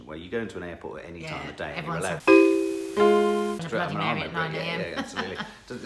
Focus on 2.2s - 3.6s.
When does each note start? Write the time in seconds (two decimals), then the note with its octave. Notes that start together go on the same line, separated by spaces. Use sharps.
2.28 E4 G4 C5 D#7
2.97 G#3 F4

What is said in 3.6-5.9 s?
to drink. I mean, at 9 yeah, yeah, absolutely.